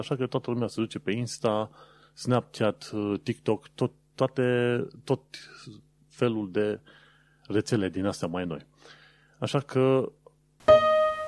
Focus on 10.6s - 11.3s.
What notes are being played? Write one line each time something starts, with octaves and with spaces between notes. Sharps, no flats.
D#5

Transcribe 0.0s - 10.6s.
Așa că toată lumea se duce pe Insta, Snapchat, TikTok, tot, toate, tot felul de rețele din astea mai noi. Așa că,